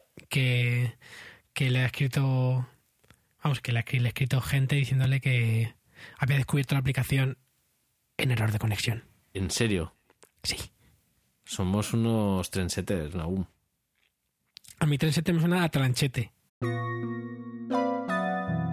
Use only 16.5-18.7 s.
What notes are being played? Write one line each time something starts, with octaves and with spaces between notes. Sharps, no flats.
A#2 B3 F4 C#6 A#6
A#3
C4 B4 D5 F5 B5
F#3 E5 F#5 D#6 A6
F#2 B2 E3